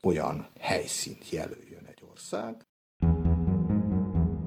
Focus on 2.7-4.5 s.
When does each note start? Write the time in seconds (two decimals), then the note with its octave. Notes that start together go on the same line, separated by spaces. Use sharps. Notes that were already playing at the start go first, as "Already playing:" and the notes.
3.02 E2
3.25 E2
3.47 F#2
3.70 G#2
3.92 F#2
4.15 E2